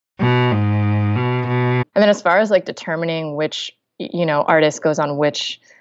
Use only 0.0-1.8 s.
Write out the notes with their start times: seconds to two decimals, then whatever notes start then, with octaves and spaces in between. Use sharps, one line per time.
0.20 B2
0.52 G#2
1.16 B2
1.48 B2